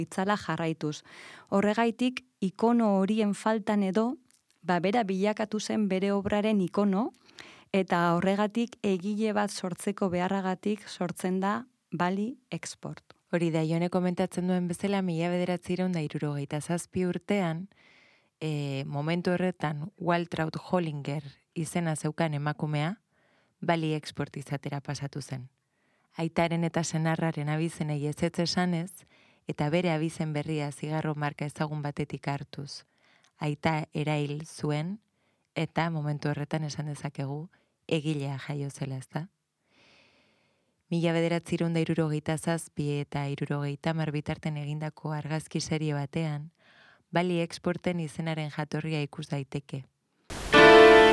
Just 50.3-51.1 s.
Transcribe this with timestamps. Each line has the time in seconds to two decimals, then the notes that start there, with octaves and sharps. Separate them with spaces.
50.54 A3 D4 E4 F4 A4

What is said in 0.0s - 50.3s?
itzala jarraituz. Horregaitik, ikono horien faltan edo, ba, bera bilakatu zen bere obraren ikono, eta horregatik egile bat sortzeko beharragatik sortzen da bali export. Hori da, jone komentatzen duen bezala, mila bederatzireun da irurogeita zazpi urtean, e, momentu horretan Waltraud Hollinger izena zeukan emakumea, bali export izatera pasatu zen. Aitaren eta senarraren abizenei ez ez esanez, eta bere abizen berria zigarro marka ezagun batetik hartuz. Aita erail zuen, eta momentu horretan esan dezakegu, egilea jaio zela ez da. Mila bederatzirun da irurogeita zazpi eta irurogeita marbitarten egindako argazki serie batean, bali exporten izenaren jatorria ikus daiteke.